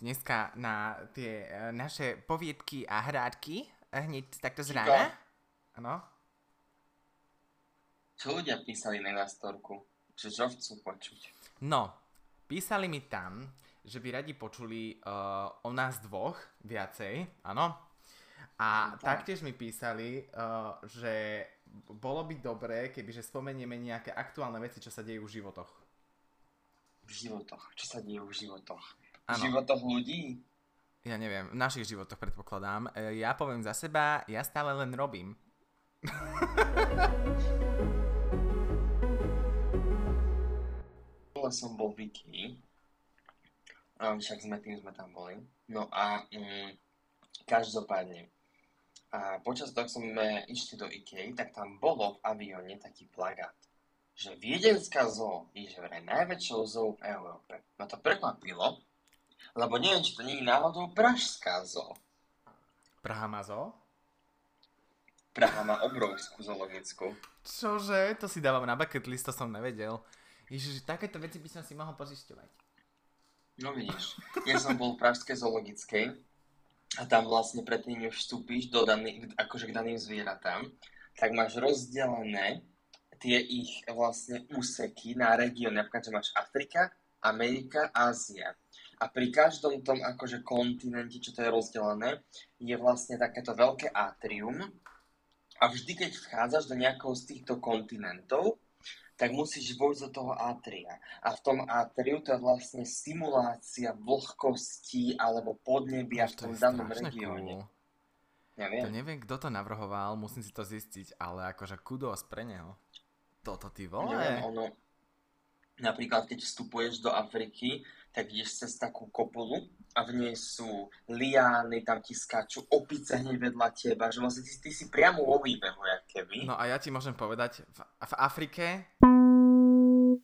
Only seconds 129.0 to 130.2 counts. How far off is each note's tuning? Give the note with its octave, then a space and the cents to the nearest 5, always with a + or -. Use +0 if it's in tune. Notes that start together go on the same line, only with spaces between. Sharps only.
B3 +30